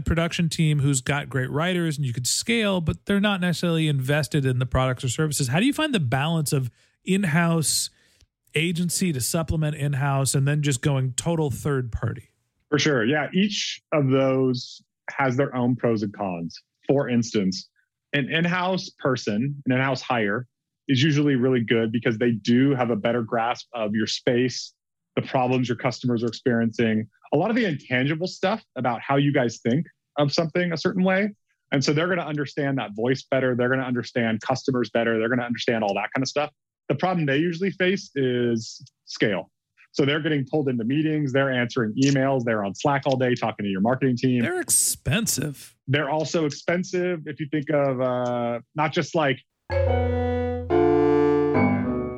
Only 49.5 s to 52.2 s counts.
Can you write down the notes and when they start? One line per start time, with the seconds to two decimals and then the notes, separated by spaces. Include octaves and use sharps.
49.70 F2 C5 C#5
49.87 B3 A#4 F#5
50.70 D3 F4 F#5
51.54 G#1 G3 B3 C#7
51.84 D2 B2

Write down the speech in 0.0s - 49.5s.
production team who's got great writers and you could scale, but they're not necessarily invested in the products or services. How do you find the balance of in house agency to supplement in house and then just going total third party? For sure. Yeah. Each of those has their own pros and cons. For instance, an in house person, an in house hire, is usually really good because they do have a better grasp of your space, the problems your customers are experiencing, a lot of the intangible stuff about how you guys think of something a certain way. And so they're going to understand that voice better. They're going to understand customers better. They're going to understand all that kind of stuff. The problem they usually face is scale. So they're getting pulled into meetings, they're answering emails, they're on Slack all day talking to your marketing team. They're expensive. They're also expensive if you think of uh, not just like